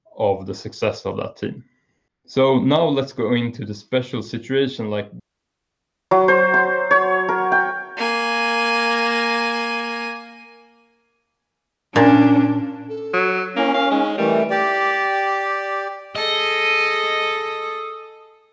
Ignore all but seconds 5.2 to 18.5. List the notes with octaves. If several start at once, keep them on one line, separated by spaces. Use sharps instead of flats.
F#3
C5
C6
C#5
A#4
G5
A#3 G#5
A#2 C#4 D4
A4
F#3
A#3 C#4 E4
A#4 F5
G#3 D#4
E3 G3 A3 A#4
G4 D5
G#4 A4 D#5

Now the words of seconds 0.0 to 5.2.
of the success of that team so now let's go into the special situation. Like